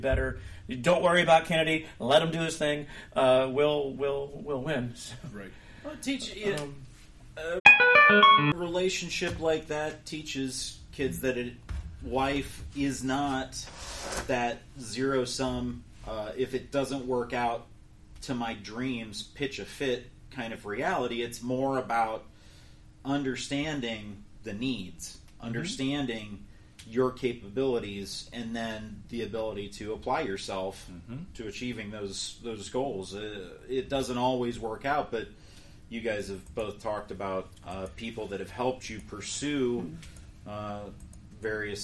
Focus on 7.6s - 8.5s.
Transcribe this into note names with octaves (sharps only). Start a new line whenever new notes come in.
G#5
B4
D5
G#3
C#6
D3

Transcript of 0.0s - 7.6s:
better. Don't worry about Kennedy. Let him do his thing. Uh, we'll we'll we'll win." So, Right. Well, teach you um, a